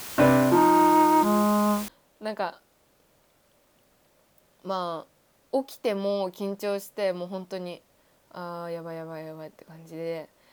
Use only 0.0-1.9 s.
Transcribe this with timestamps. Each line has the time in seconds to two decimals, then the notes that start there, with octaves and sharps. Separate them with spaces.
0.18 C3 D4 B4
0.52 F3 D#4
1.24 G#3